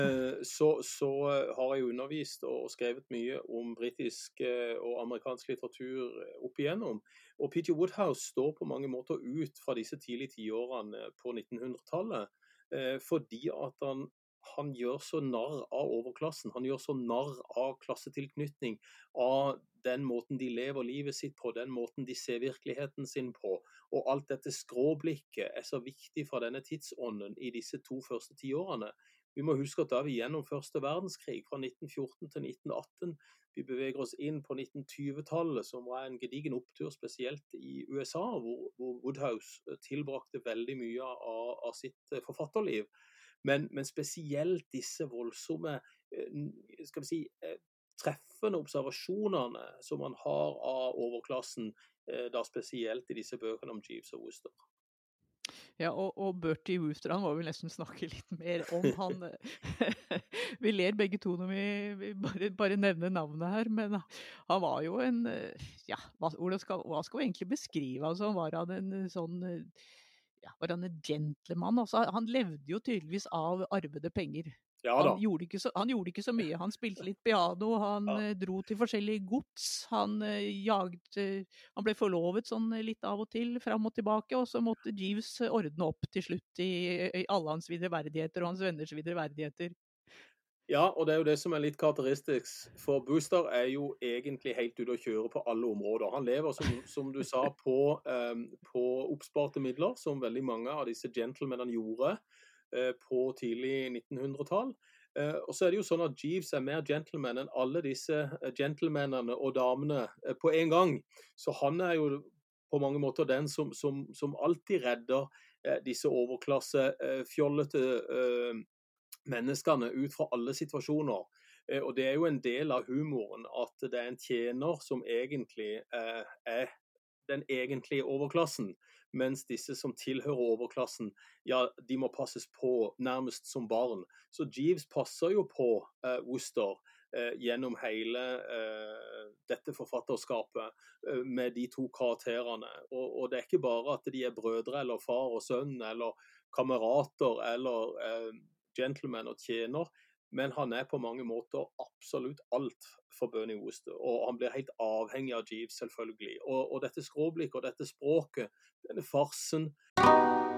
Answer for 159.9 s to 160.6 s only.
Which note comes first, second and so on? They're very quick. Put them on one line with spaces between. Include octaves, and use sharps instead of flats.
F#4 G4 B3 D#4